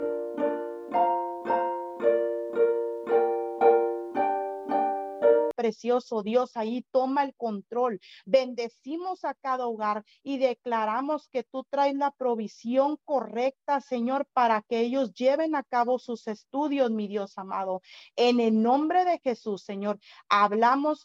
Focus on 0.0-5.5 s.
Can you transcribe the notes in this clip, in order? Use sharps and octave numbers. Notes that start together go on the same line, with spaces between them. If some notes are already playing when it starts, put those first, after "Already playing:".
Already playing: D4 F4 A#4 D5
D4 F4 A#4 D5
F4 C5 F5 A#5
F4 C5 F5 A#5
F4 A#4 D5
F4 A#4 D5
F4 A#4 D5 G5
F4 A#4 D5 G5
D4 G4 D5 G5
D4 G4 D5 G5
D#4 A#4 D5